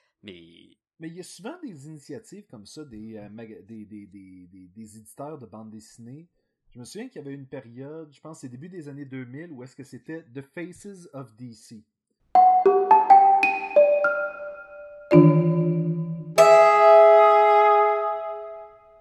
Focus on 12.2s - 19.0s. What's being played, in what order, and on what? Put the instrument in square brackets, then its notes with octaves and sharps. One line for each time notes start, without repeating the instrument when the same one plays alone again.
[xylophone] F#5
G4
A5
G5
D#7
D5
F6
[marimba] D#3 E3 D4 F4 D5
[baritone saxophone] G#4 [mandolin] E5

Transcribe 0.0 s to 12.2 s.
Mais Mais il y a souvent des initiatives comme ça, des, euh, des, des, des, des éditeurs de bande dessinée. Je me souviens qu'il y avait une période, je pense c'est début des années 2000, où est-ce que c'était The Faces of DC.